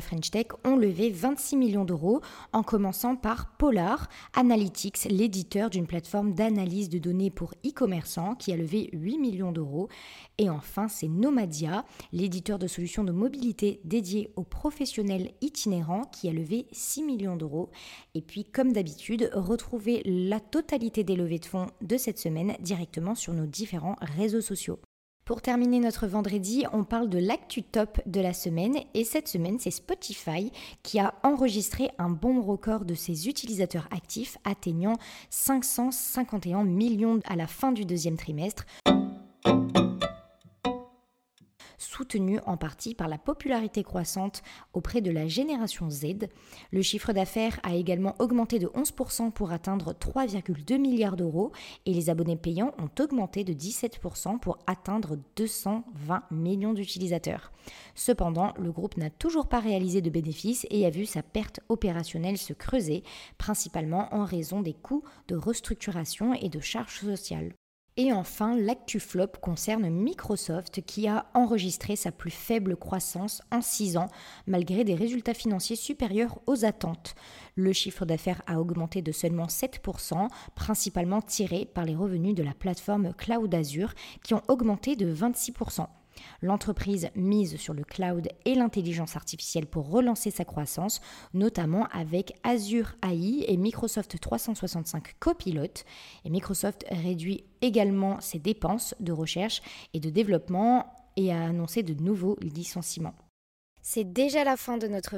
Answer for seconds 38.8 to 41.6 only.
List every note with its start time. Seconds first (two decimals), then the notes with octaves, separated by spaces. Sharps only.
38.86 F2 G3 A3 D5 E5 F#5
39.45 A#2 F#3 A3 C4
39.75 B1 A2 D5 C#6 D#6
40.02 D5 E5
40.65 B3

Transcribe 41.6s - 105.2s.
soutenu en partie par la popularité croissante auprès de la génération Z. Le chiffre d'affaires a également augmenté de 11% pour atteindre 3,2 milliards d'euros et les abonnés payants ont augmenté de 17% pour atteindre 220 millions d'utilisateurs. Cependant, le groupe n'a toujours pas réalisé de bénéfices et a vu sa perte opérationnelle se creuser, principalement en raison des coûts de restructuration et de charges sociales. Et enfin, l'actu flop concerne Microsoft qui a enregistré sa plus faible croissance en 6 ans malgré des résultats financiers supérieurs aux attentes. Le chiffre d'affaires a augmenté de seulement 7%, principalement tiré par les revenus de la plateforme Cloud Azure qui ont augmenté de 26%. L'entreprise mise sur le cloud et l'intelligence artificielle pour relancer sa croissance, notamment avec Azure AI et Microsoft 365 Copilot. Et Microsoft réduit également ses dépenses de recherche et de développement et a annoncé de nouveaux licenciements. C'est déjà la fin de notre